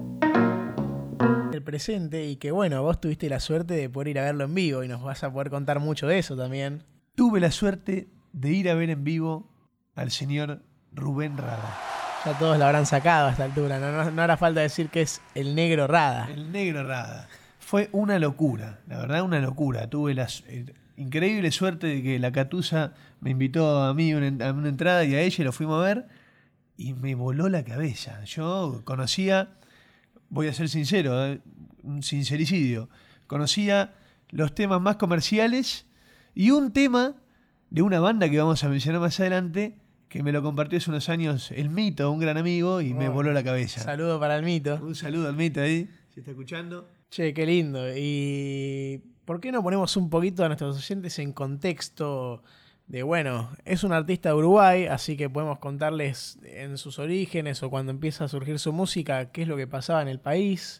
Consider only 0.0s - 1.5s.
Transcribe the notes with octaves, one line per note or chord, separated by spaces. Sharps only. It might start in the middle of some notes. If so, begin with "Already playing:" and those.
Already playing: B1
D#4
A#2 F#3 A#3 F4
C#2
B2 A#3